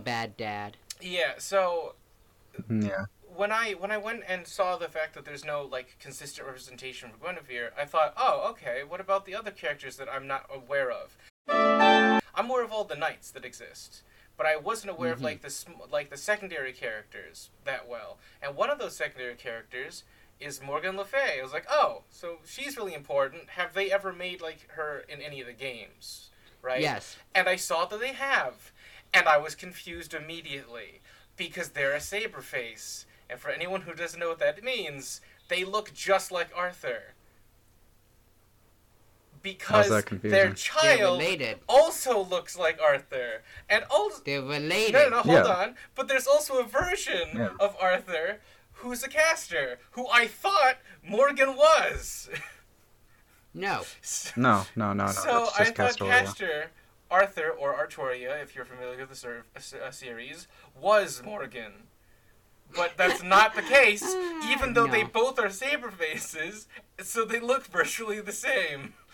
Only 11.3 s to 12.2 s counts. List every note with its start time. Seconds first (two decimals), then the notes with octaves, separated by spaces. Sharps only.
11.49 A3 C#4 F4 D5 E5
11.80 G5 A5